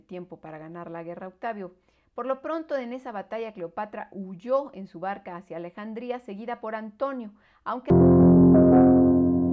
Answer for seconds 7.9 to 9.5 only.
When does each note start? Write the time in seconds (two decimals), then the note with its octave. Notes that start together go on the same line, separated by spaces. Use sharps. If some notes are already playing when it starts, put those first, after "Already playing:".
Already playing: F2 C3 F3
8.00 C4
8.19 F2
8.37 C3
8.54 F3 D#5
8.72 C4 F#5